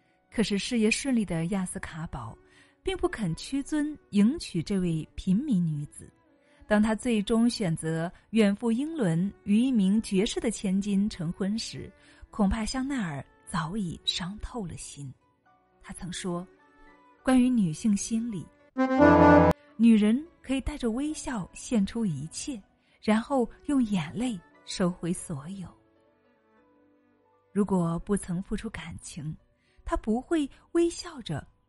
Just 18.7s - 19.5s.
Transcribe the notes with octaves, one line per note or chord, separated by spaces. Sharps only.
C4
C4
F2 E3 D4
D4